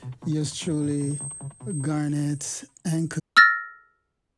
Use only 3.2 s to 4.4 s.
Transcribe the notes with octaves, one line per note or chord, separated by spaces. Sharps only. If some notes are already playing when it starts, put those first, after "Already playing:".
E6 F6 A6 A#6